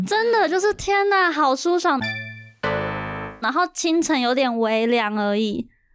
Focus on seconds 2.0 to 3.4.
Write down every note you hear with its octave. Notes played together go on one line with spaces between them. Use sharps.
A2 A6 D7
G#1 A4 C5 D5 F#6 B6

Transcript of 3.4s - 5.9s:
然后清晨有点微凉而已，